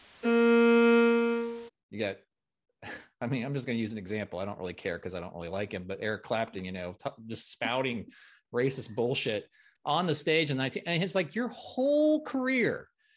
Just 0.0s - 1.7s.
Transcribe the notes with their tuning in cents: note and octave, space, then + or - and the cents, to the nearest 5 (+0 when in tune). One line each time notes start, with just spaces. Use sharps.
A#3 +5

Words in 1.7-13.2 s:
you got I mean, I'm just going to use an example. I don't really care because I don't really like him, but Eric Clapton, you know, t- just spouting racist bullshit on the stage in 19 and it's like your whole career